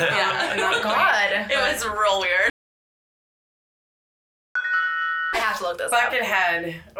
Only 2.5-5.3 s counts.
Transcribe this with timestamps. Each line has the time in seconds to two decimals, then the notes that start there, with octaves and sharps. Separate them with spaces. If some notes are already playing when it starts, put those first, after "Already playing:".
4.55 F#6
4.64 A#6
4.74 E6
4.83 F#6